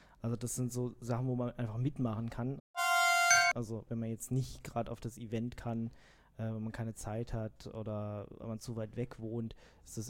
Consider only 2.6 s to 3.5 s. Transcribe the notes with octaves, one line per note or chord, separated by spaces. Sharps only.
F5 F#5 C6
G6 C#7